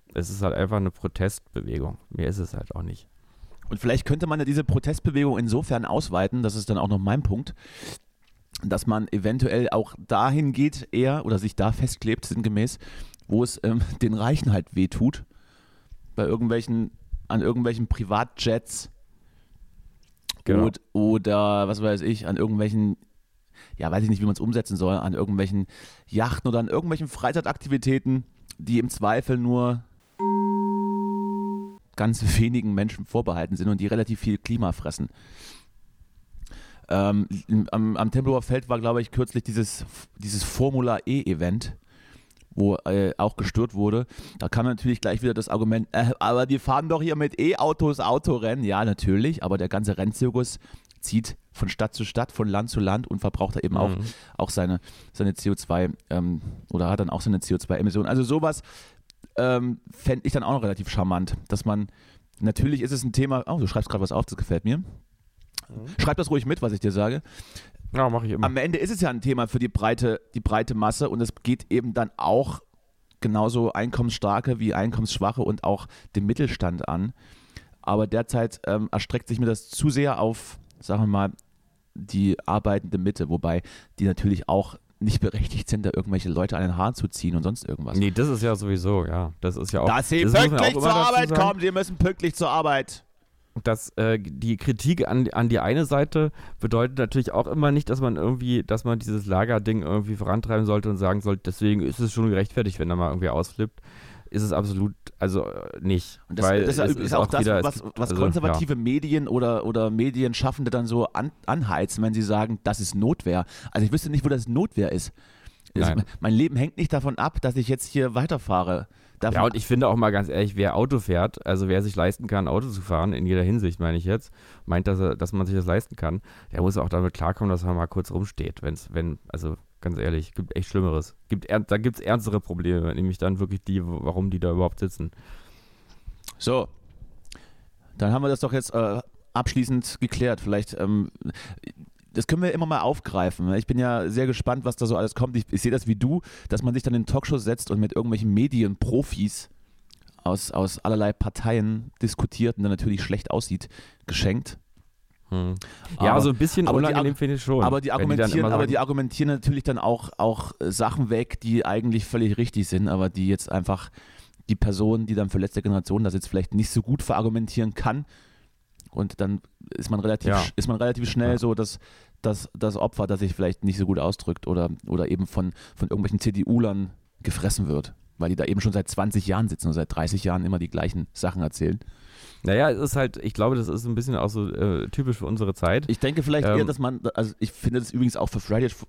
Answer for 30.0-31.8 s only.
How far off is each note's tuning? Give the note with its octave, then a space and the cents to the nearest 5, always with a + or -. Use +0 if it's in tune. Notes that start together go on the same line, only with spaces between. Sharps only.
G#3 -20 G4 +0 A#5 +0